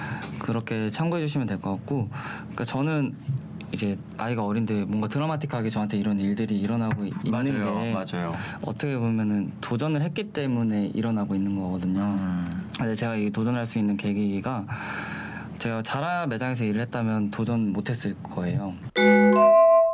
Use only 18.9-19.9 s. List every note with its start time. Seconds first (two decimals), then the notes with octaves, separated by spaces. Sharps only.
18.96 G#3 F#4 B4
19.33 E5 C6